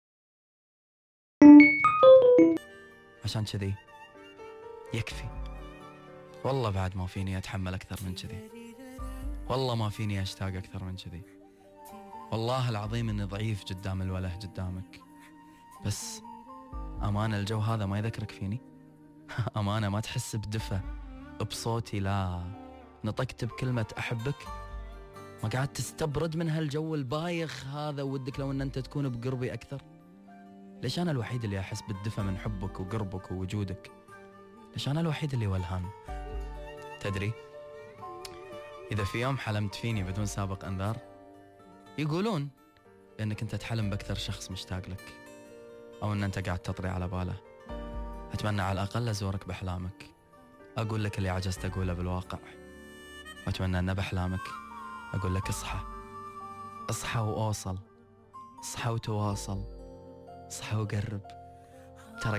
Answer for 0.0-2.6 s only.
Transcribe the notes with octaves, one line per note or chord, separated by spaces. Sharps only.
D4
C#7
D#6
C5
B4
E4